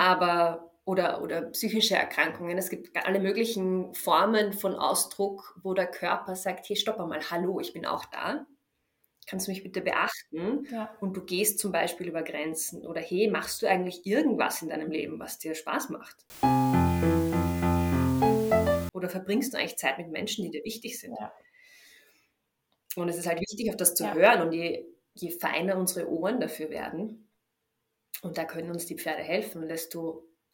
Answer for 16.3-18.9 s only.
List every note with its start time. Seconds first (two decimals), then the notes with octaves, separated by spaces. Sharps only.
16.43 C3 G#5
16.73 F2
17.02 E3
17.32 F2
17.62 F2
17.92 C3
18.22 A3 G#5
18.51 F2 E5
18.66 D5